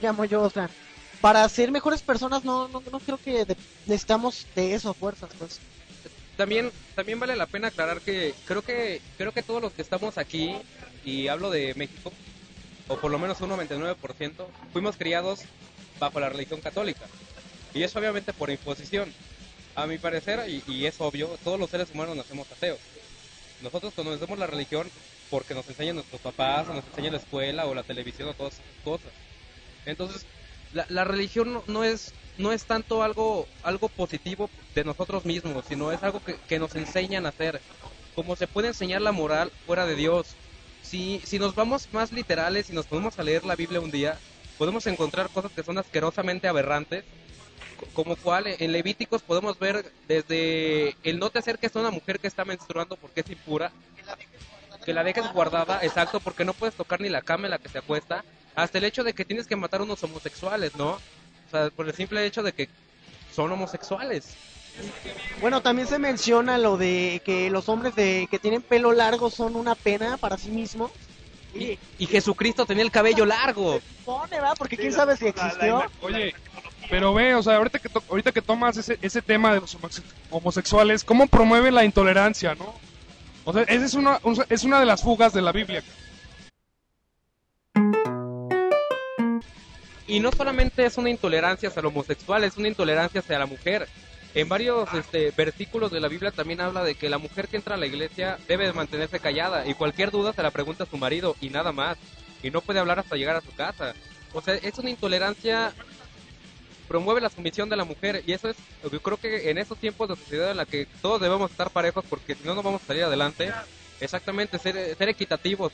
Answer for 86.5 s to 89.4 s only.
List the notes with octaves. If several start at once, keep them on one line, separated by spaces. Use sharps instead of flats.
G#3
A4
B2
F#4
D5
C5
A#3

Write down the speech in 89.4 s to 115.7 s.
Y no solamente es una intolerancia hacia el homosexual, es una intolerancia hacia la mujer. En varios este, versículos de la Biblia también habla de que la mujer que entra a la iglesia debe de mantenerse callada y cualquier duda se la pregunta a su marido y nada más. Y no puede hablar hasta llegar a su casa. O sea, es una intolerancia, promueve la sumisión de la mujer y eso es, yo creo que en estos tiempos de sociedad en la que todos debemos estar parejos porque si no, no vamos a salir adelante. Exactamente, ser, ser equitativos